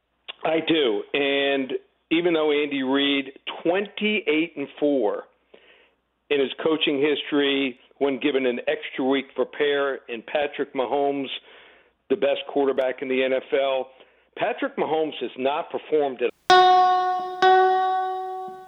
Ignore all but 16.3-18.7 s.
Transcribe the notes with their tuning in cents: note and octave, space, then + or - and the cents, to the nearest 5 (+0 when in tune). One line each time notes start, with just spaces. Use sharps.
F#4 -15
F#4 +20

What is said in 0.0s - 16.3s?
I do. And even though Andy Reid, 28 and 4 in his coaching history, when given an extra week to prepare, and Patrick Mahomes, the best quarterback in the NFL, Patrick Mahomes has not performed at